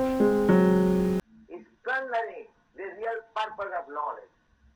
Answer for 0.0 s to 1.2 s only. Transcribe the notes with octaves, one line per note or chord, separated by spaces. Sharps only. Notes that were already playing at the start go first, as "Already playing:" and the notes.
Already playing: C4
G#3
F#3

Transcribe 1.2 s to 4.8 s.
is plundering the real purpose of knowledge.